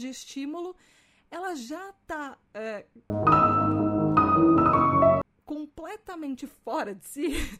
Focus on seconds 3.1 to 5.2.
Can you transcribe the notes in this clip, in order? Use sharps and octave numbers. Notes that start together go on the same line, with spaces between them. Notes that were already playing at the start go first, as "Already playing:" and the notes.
Already playing: G#2
D#3 D#6
E6
G#1
G#1
G#2
D#3
F#2 D#6
E3
F#1 E6
D#6
F#1 C#6
F#2
E5